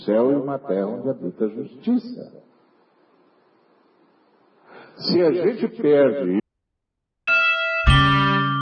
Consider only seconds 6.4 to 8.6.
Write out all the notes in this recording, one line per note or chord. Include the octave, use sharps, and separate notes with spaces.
E5 F6
C#3 G3 D6 G7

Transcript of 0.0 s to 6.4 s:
céu e uma terra onde habita a justiça. Se a gente perde